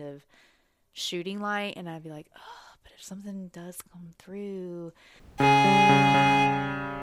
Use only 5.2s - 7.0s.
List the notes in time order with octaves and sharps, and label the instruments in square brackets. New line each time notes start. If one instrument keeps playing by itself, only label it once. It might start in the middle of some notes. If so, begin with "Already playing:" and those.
[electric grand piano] C#3 [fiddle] G#4
[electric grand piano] G3
C#3
C#3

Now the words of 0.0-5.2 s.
of shooting light, and I'd be like, oh, but if something does come through,